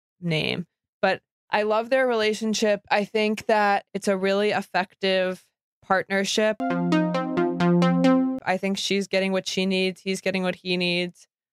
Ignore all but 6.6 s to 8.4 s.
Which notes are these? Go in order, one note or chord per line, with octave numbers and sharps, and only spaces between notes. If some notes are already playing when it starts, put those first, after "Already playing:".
Already playing: C4 F5
F3
D#4
C4
F3
F3
C4
C4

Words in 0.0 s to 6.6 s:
name, I love their relationship. I think that it's a really effective partnership.